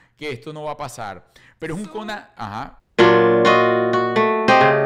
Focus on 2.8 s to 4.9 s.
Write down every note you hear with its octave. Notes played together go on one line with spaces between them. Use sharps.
A#2 F#3 D4 F4
F4 F#4 D#5
F#4
A3
C4 G4 D#5
C#3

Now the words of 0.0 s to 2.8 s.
que esto no va a pasar. Pero es un Su- cona. Ajá.